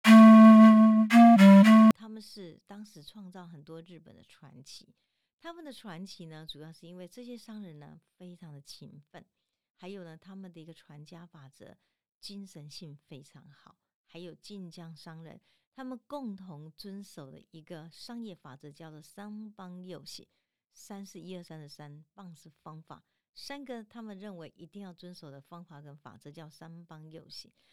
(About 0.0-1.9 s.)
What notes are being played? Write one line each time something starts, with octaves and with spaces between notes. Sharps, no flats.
A3
A#3
G3
A3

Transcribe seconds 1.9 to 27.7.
他们是当时创造很多日本的传奇。他们的传奇呢，主要是因为这些商人呢非常的勤奋，还有呢他们的一个传家法则，精神性非常好。还有晋江商人，他们共同遵守的一个商业法则叫做三帮六喜。三是一二三的三，棒是方法。三个他们认为一定要遵守的方法跟法则叫三帮右喜。